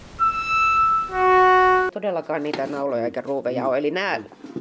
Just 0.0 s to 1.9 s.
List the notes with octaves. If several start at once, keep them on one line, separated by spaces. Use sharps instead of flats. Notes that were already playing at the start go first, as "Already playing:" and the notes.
E6
F#4